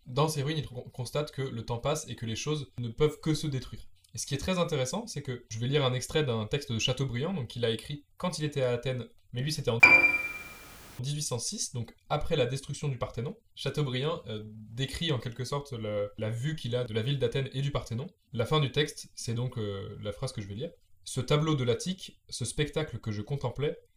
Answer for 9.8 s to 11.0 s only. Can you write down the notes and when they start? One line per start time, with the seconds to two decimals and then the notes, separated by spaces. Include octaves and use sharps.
9.83 D7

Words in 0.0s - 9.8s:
Dans ces ruines, il constate que le temps passe et que les choses ne peuvent que se détruire. Et ce qui est très intéressant, c'est que je vais lire un extrait d'un texte de Chateaubriand, donc qu'il a écrit quand il était à Athènes, mais lui c'était en